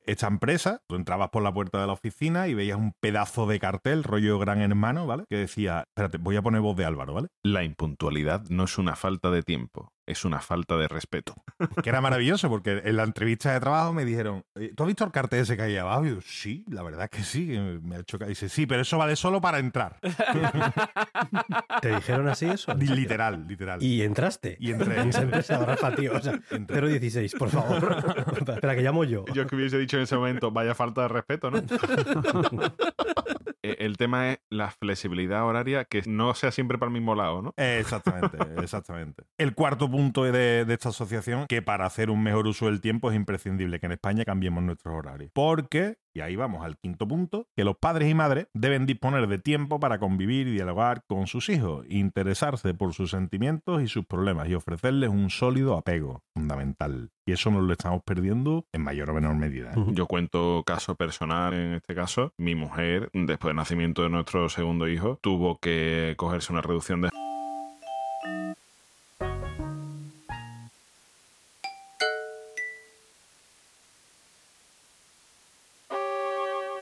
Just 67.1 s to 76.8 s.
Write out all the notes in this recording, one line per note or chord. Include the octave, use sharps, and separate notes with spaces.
D4 E5 G5
E5 G5
F#3 D#4 E5
F#1 A#3 F#4 C#5 D#5
D#2 A#2 C#5
D3 D#4
A#2 G#5 A#5
G5
A4 D#5 F#5 F#6 C7
B6
G4 C#5